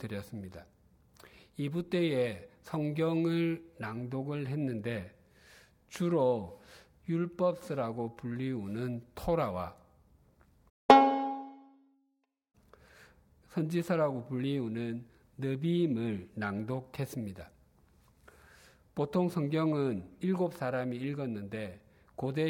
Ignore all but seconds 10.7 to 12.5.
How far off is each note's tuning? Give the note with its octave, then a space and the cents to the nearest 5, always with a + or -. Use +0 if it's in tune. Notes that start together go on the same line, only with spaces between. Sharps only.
C#4 -30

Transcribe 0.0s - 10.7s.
드렸습니다. 2부 때에 성경을 낭독을 했는데 주로 율법서라고 불리우는 토라와